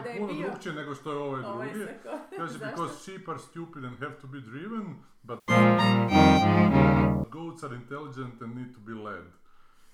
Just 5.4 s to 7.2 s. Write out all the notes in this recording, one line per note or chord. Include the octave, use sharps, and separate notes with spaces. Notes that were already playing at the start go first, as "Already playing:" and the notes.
A#2 F3 G#3 C6
A#2 G3 A#5
F2 D#3 G3 G5
G#2 F3 G#3
D#2 C#3 G3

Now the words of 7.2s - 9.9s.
goats are intelligent and need to be led.